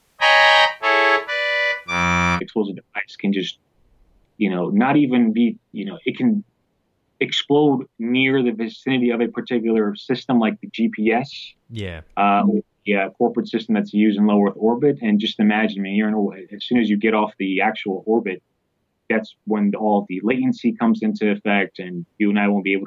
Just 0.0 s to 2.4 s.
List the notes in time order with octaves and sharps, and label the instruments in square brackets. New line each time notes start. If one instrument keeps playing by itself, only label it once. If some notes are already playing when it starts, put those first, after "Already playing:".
[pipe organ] C#5 D#5 G5 G#5 A#5 B5
E4 G#4 A4 C#5
B4 D5
F2 D6